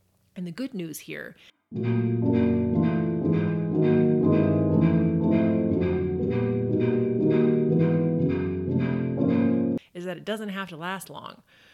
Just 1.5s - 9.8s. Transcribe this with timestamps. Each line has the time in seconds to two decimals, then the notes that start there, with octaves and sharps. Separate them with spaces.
1.71 A#2 F#3 A3
2.22 F#2 D3 F#3 A#3 D4
2.71 E3 A3 D4 F4
3.21 G#2 E3 G#3
3.71 G#2 D#3 F#3 A#3
4.20 G2 D#3 G#3 C4 E4
4.70 F2 C#3 E3 A3
5.20 G#2 F3 A3 C4 E4
5.69 F2 D3 F#3
6.19 A#2 G3 B3
6.68 B2 G3 A#3 D#4 F#4
7.18 D#3 G3 A#3 D#4 F#4
7.68 G#2 E3 G#3 B3
8.17 F#2 C#3 F#3
8.67 C3 F3 A3 D4
9.16 G#2 F3 A#3 C#4